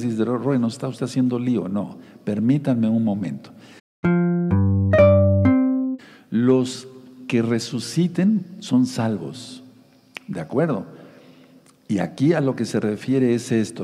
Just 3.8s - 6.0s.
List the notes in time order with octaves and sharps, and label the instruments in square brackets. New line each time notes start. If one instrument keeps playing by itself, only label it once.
[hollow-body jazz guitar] F3
G2
D#5
G2 D5
C4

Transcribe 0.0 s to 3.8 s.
Dice, Roy, ¿no está usted haciendo lío? No. Permítanme un momento.